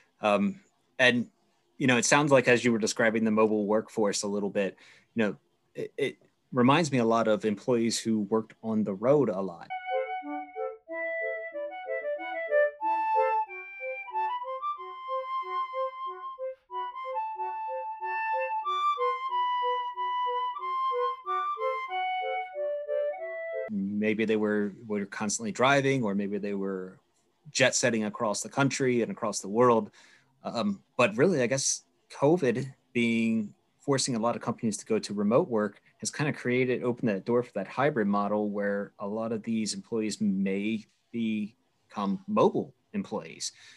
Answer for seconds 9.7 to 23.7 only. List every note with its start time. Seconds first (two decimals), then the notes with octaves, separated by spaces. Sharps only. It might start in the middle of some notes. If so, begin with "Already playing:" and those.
Already playing: F#5
9.90 A4 C5
10.23 D4
10.56 A4 C5
10.88 E4 E5
11.21 A4 C5
11.53 E4 D5
11.68 F#5
11.85 A4 C5 E5
12.01 D5
12.17 E4 F#5
12.33 E5
12.49 A4 C5 D5
12.82 E4 A5
13.15 A4 C5
13.47 F#4 G5
13.79 C5
14.05 B5
14.12 F#4 A5
14.28 B5
14.39 B5
14.44 C5 C6
14.60 D6
14.76 F#4 C6
15.09 C5
15.41 F#4
15.73 C5
16.05 F#4
16.38 C5
16.70 F#4 B5
16.92 C6
17.03 C5
17.14 A5
17.35 F#4 A5
17.68 C5
18.00 F#4 A5
18.33 C5
18.65 F#4 D6
18.97 B4 C6
19.29 F#4 B5
19.61 B4
19.95 F#4 B5
20.26 B4
20.54 D6
20.59 F#4 C6
20.92 B4
21.24 F#4 D6
21.56 A4 C5 C6
21.89 F#4 F#5
22.21 A4 C5
22.54 F#4 D5
22.86 A4 C5 D5
23.11 F#5
23.18 F#4 E5
23.51 A4 C5